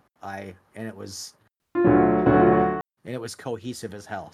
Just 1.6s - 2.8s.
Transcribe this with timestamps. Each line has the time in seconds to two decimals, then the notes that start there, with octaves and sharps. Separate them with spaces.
1.75 F4
1.84 D2 D3 F#3
2.26 D2 D3 F#3 F#4
2.39 F4
2.52 F#4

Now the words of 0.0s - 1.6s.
I and it was